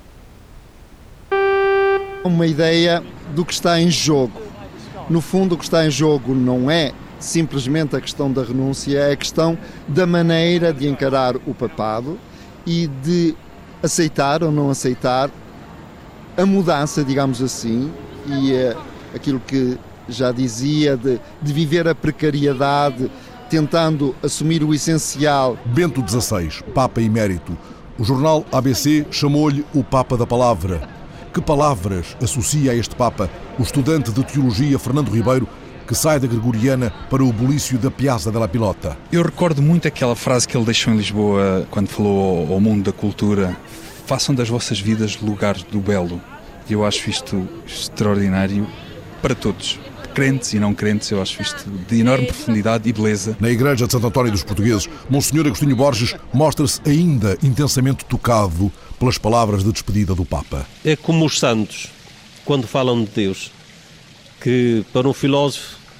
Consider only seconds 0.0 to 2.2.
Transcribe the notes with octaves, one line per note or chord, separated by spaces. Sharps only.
G4